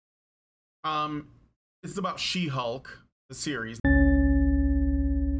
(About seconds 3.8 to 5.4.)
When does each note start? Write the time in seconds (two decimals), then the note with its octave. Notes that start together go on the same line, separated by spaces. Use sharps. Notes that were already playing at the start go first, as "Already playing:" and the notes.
3.84 G#1 C#2 C#4 A6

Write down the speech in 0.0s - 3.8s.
um, this is about She-Hulk, the series.